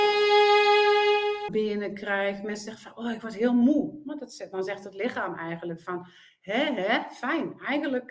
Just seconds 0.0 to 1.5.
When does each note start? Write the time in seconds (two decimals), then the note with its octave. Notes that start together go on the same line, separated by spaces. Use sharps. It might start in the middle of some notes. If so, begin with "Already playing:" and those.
Already playing: G#4